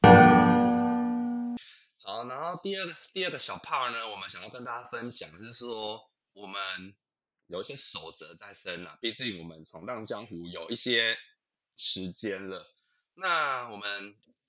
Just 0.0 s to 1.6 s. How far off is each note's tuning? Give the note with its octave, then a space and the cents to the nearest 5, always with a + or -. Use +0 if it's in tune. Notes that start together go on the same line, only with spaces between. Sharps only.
B3 -45 D4 +0 G5 -35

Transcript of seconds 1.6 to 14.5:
好，然后第二个第二个小 part 呢，我们想要跟大家分享是说，我们 有一些守则在身啊，毕竟我们闯荡江湖有一些时间了，那我们。